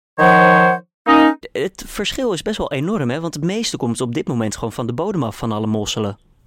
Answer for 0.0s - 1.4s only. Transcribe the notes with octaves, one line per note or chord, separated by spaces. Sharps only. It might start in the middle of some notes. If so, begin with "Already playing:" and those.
D#3 F3 C5 C#5 F#5
A#3 C#4 D#4